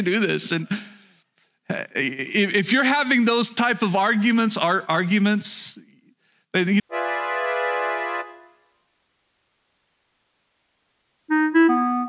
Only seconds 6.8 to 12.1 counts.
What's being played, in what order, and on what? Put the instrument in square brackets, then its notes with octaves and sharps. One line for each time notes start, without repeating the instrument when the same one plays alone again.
[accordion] F4 G#4 B4 D5 E5
[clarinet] D#4
E4
B3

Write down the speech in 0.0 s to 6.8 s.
do this. And if you're having those type of arguments, arguments, you